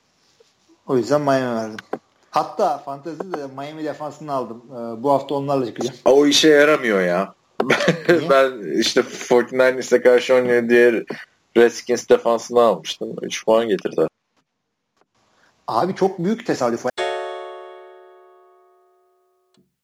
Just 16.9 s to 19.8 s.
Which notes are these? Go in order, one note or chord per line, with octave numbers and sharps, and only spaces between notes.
F#4 A4 C#5 D#5 F5